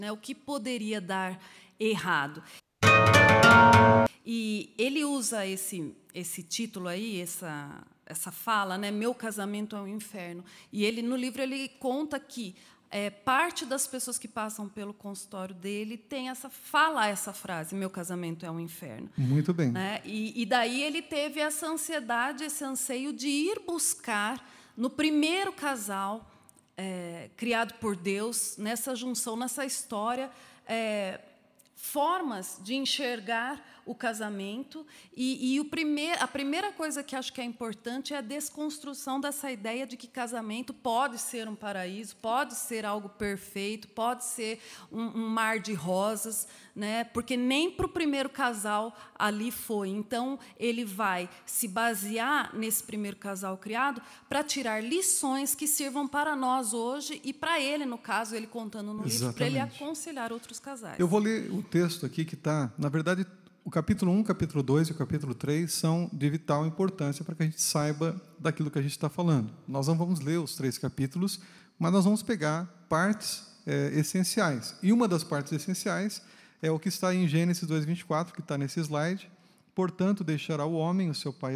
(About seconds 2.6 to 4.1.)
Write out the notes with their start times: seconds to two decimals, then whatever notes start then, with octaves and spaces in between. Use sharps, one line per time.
2.83 A2 D#4 D#5
3.06 A2
3.13 D4 D5
3.29 A2
3.43 A#3 A#4
3.51 A2
3.73 A2